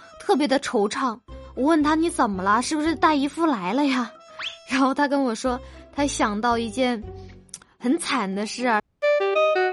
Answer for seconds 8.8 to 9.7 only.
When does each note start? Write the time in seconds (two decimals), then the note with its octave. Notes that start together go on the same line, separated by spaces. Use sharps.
9.03 D5
9.20 G4
9.35 D#5
9.55 F#4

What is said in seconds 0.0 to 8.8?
特别的惆怅。我问他：“你怎么了？是不是大姨夫来了呀？”然后他跟我说，他想到一件很惨的事啊。